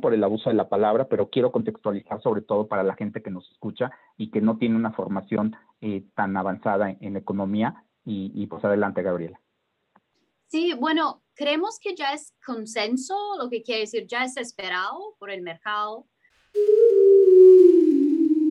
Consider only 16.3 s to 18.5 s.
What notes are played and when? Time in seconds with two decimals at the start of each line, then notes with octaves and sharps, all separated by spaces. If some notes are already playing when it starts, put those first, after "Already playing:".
16.55 G#4
16.67 A4
16.78 A#4
16.90 G4
17.23 F#4
17.58 F4
17.69 E4
17.81 D#4
17.91 C#4
18.03 D4
18.10 D#4
18.14 E4
18.25 D#4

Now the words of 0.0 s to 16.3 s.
por el abuso de la palabra, pero quiero contextualizar sobre todo para la gente que nos escucha y que no tiene una formación tan avanzada en, economía. Y, y pues adelante, Gabriela. Sí, bueno, creemos que ya es consenso, lo que quiere decir ya es esperado por el mercado